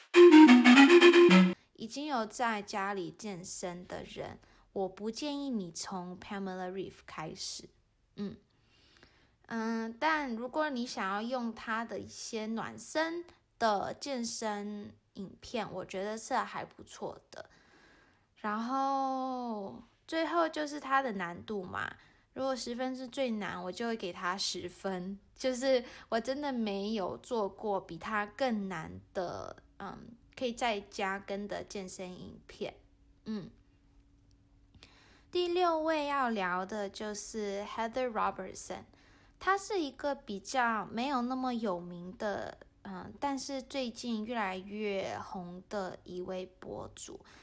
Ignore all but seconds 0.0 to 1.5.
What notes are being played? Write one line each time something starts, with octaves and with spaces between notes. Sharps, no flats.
F4
D#4
B3
B3
C#4
F4
F4
F4
F#3